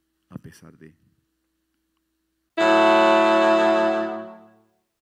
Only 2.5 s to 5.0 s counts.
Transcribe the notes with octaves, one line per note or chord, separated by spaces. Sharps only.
A2 F#3 E4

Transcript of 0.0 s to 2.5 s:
a pesar de.